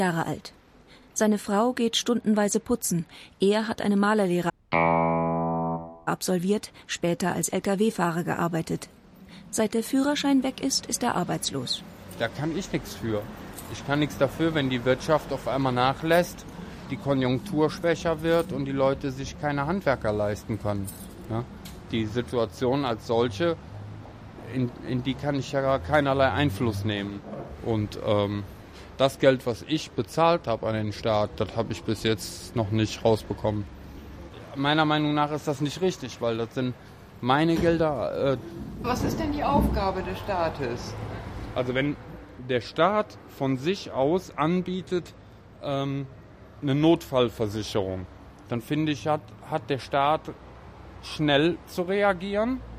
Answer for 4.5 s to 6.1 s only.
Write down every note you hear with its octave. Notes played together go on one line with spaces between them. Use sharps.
E2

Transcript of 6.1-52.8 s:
absolviert, später als Lkw-Fahrer gearbeitet. Seit der Führerschein weg ist, ist er arbeitslos. Da kann ich nichts für. Ich kann nichts dafür, wenn die Wirtschaft auf einmal nachlässt. die Konjunktur schwächer wird und die Leute sich keine Handwerker leisten können. Ja? Die Situation als solche, in, in die kann ich ja keinerlei Einfluss nehmen. Und ähm, das Geld, was ich bezahlt habe an den Staat, das habe ich bis jetzt noch nicht rausbekommen. Meiner Meinung nach ist das nicht richtig, weil das sind meine Gelder. Äh, Was ist denn die Aufgabe des Staates? also wenn der Staat von sich aus anbietet ähm, eine Notfallversicherung, dann finde ich, hat, hat der Staat schnell zu reagieren,